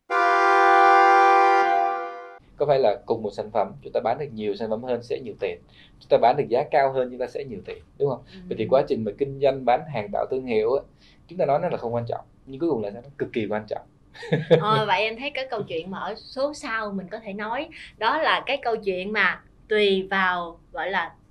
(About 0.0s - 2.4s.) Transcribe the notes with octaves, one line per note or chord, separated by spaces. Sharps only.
F4 G4 B4 F5 G5